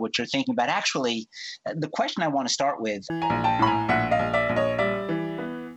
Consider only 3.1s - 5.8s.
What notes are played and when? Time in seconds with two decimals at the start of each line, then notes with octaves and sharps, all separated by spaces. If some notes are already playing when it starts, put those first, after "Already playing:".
Already playing: E3
3.22 G#5 A#5
3.30 A#1
3.44 G5 A5
3.59 A2 B5
3.66 G#5 A#5
3.89 A#1 E5 F#5
4.11 D#5 F5
4.19 A#1
4.33 D5 E5
4.49 A#1
4.56 C#5 D#5
4.79 G3 D5 E5
5.09 E3
5.38 B3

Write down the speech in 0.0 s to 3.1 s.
what you're thinking about. Actually, the question I want to start with